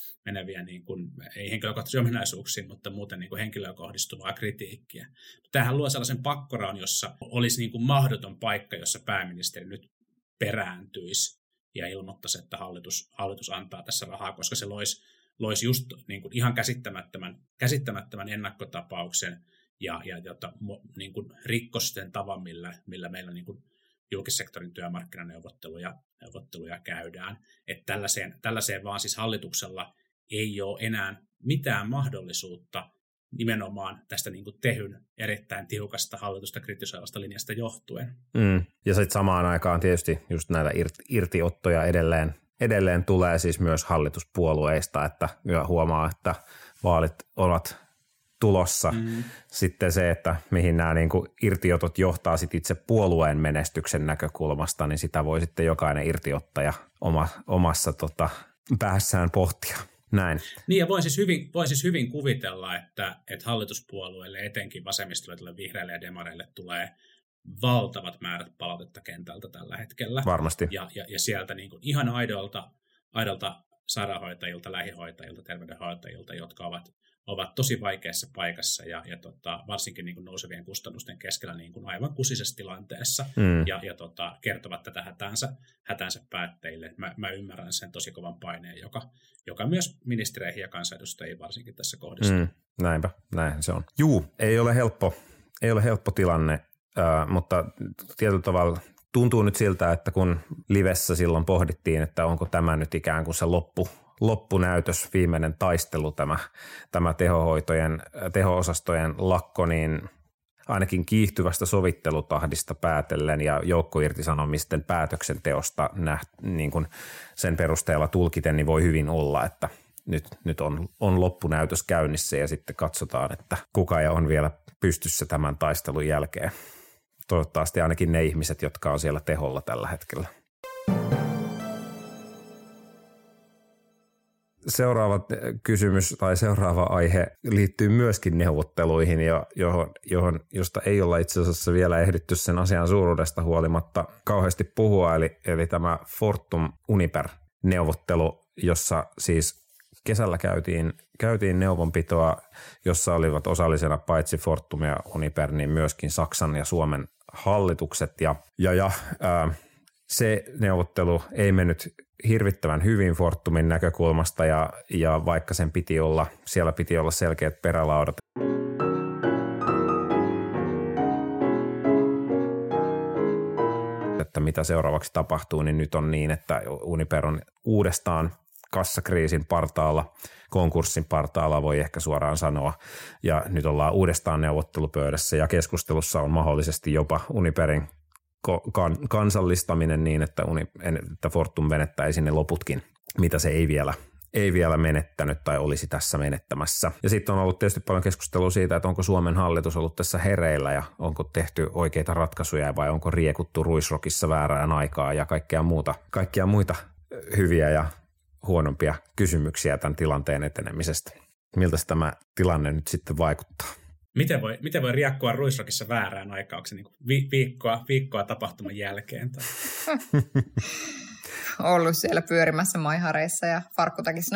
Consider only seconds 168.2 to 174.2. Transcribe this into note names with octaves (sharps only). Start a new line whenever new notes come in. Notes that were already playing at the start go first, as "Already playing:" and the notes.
B2 G#3 C#4
D#3 F#3 C#4 E6
A#2 F#3 C#4 E4 F#6
D#6
E2 D#3 F#3 A#3 E4 E6
D#6
G#2 F#3 C#4 E4 G#5
E2 D#3 F#3 A#3
C#3 G#3 D#4 F#5
B2 G#3 C#4 E4
C#3 G#3 C#4 E4 E5
B2 A#3 C#4
F#2 D#3 A#3 D#4 G#5
D#3 G#3 C#4 E4
A#2 A#3 E4 B5
G#3 D#4